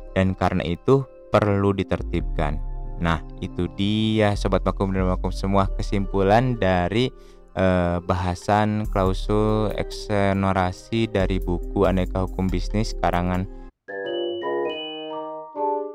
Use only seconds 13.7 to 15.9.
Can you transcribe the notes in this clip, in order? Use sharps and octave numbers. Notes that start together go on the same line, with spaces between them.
G2 G#6 A6
F4 C#5 F#7
C#2 D#5 B5 A#6
D#3 D#7 F#7
A#5 D6
D4 G4 G#4 A5